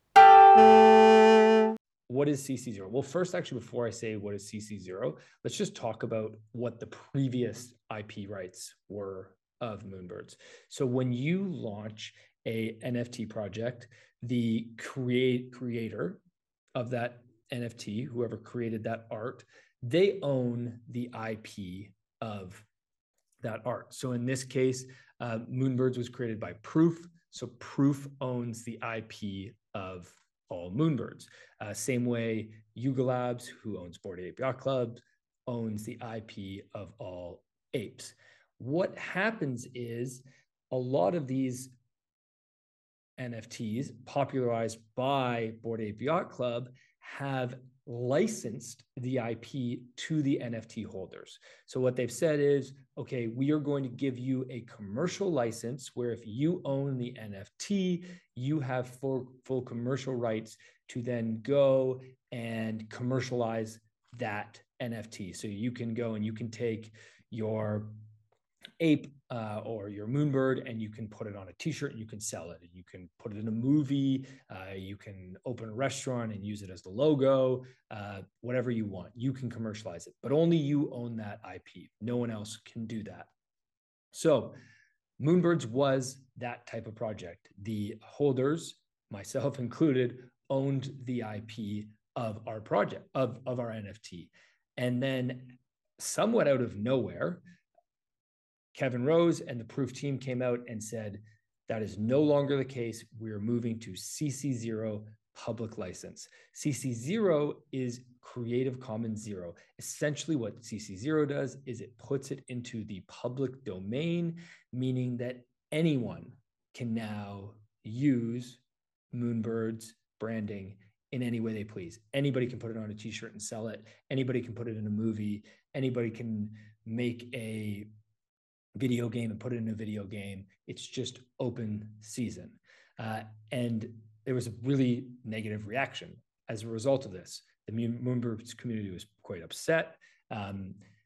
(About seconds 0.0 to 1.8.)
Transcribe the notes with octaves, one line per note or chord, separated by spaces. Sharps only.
G4 A4 F6
A3